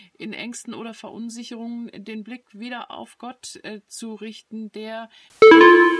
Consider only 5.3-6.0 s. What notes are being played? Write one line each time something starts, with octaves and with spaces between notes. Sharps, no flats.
A4
E4
F4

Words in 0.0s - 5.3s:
in Ängsten oder Verunsicherungen den Blick wieder auf Gott äh, zu richten, der